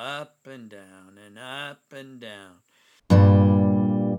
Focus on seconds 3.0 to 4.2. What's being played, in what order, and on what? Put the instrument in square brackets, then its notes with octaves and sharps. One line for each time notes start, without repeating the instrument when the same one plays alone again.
[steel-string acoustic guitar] G2 A#2 G3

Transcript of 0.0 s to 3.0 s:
up and down and up and down.